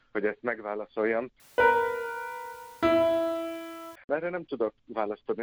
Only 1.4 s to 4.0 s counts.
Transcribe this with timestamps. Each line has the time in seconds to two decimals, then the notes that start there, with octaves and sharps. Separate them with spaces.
1.58 A#4 B4
2.83 E4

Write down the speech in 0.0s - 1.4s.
hogy ezt megválaszoljam.